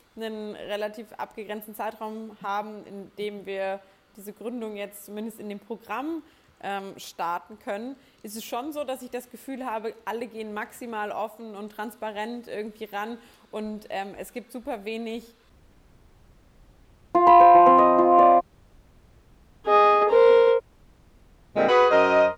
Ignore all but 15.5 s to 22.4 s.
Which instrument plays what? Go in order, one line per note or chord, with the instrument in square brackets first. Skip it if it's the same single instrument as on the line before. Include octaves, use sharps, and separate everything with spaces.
[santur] F4
B5
C5
F3
C4
D#5
F4
D5
[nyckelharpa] G#4 D#5
A#4 C5
[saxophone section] A#2 D3 G3 G#3 C4
F#4 G#4 B4
F#2 A#4 C5 D#5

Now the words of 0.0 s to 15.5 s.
einen relativ abgegrenzten Zeitraum haben, in dem wir diese Gründung jetzt zumindest in dem Programm ähm, starten können, ist es schon so, dass ich das Gefühl habe, alle gehen maximal offen und transparent irgendwie ran und ähm, es gibt super wenig